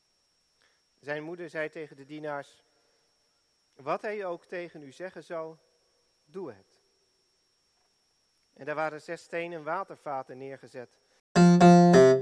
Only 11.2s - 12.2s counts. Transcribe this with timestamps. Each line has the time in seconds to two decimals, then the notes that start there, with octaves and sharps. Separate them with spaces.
11.36 F3
11.61 F3
11.94 C3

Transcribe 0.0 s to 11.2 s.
Zijn moeder zei tegen de dienaars: Wat hij ook tegen u zeggen zal, doe het. En daar waren zes stenen watervaten neergezet,